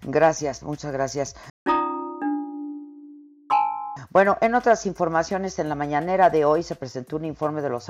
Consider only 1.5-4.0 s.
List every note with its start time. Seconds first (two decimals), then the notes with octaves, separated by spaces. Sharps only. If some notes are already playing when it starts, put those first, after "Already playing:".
1.66 C#4 D#4 F4 D5 A#5 D#6
2.22 D4
3.50 G#5 A5 C6 E6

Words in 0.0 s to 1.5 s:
Gracias, muchas gracias.